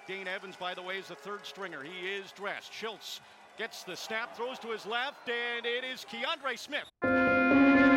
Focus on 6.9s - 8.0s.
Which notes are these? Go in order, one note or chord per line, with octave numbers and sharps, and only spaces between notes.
C4 F4
C4
C#4
C4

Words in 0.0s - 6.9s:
Dane Evans, by the way, is the third stringer. He is dressed. Shiltz gets the snap, throws to his left, and it is Kiondre Smith.